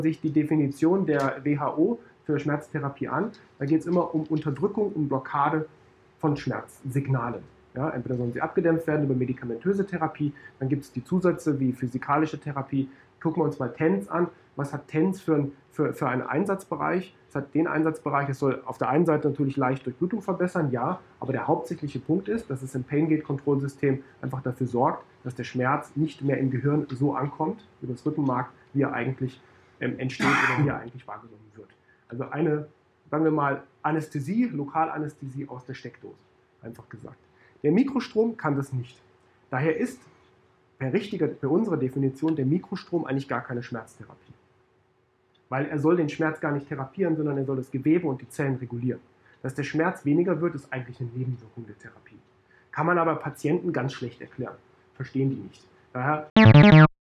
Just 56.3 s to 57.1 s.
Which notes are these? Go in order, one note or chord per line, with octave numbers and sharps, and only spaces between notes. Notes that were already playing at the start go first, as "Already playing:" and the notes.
A3
A2
D3
G#3
D#3